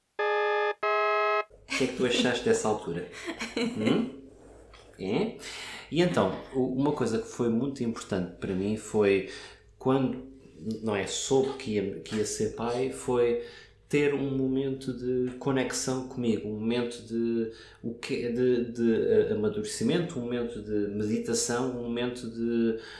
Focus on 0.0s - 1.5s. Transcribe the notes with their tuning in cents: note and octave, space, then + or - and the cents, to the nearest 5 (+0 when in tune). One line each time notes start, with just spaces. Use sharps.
G#4 +10 D5 +45 A5 +0
G#4 +0 E5 -45 C6 +10